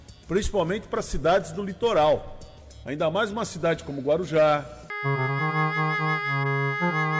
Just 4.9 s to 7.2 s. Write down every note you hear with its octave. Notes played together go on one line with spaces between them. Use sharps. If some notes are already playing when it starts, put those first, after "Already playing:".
Already playing: G#4
C#3
C3
C#3
D#3
D#3
D#3
D#3
C#3
G#4
F3
D#3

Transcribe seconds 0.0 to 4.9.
Principalmente para cidades do litoral. Ainda mais uma cidade como Guarujá.